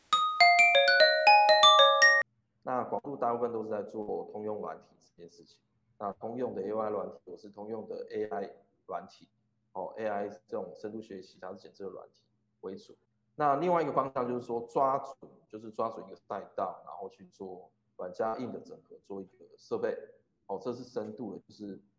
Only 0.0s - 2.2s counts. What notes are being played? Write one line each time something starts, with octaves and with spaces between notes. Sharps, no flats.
D#6
F5
D7
C#5
F#6
D#5
G#5
D#5
D6
C#5
A#6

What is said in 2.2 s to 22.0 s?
那广度大部分都是在做通用软体这件事情。那通用的 A I 软体，我是通用的 AI 软体。哦，AI 这种深度学习，它是检测软体 为主。那另外一个方向就是说，抓准，就是抓准一个赛道，然后去做软加硬的整合，做一个设备。哦，这是深度的，就是